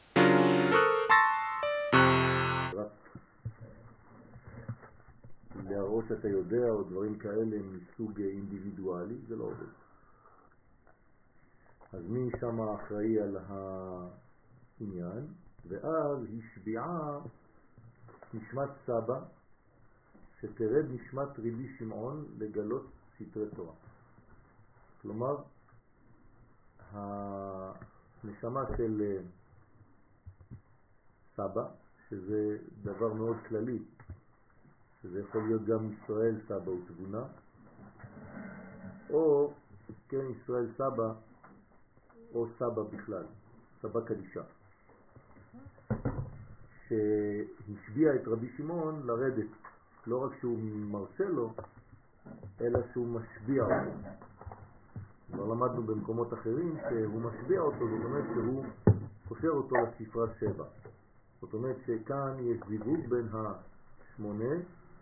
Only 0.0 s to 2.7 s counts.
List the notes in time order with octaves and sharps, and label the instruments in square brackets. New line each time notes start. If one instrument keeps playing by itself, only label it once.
[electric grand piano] C#3 F#3 C#4 D4 F4 A#4
A4 A#4 C5 C#6 D#6 F#6
A5 C6 C#6 E6 A6 A#6
D5
F2 C3 C#6 F#6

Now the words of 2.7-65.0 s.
רק להראות שאתה יודע או דברים כאלה מסוג אינדיבידואלי, זה לא עובד. אז מי שם אחראי על העניין? ואז השביעה נשמת סבא שתרד נשמת רבי שמעון לגלות סתרי תורה. כלומר, הנשמה של סבא, שזה דבר מאוד כללי, שזה יכול להיות גם ישראל סבא ותבונה, או כן ישראל סבא או סבא בכלל, סבא קדישה, שהשביע את רבי שמעון לרדת, לא רק שהוא מרשה לו, אלא שהוא משביע אותו. כבר למדנו במקומות אחרים שהוא משביע אותו, זאת אומרת שהוא קושר אותו לספרה שבע. זאת אומרת שכאן יש זיווג בין השמונה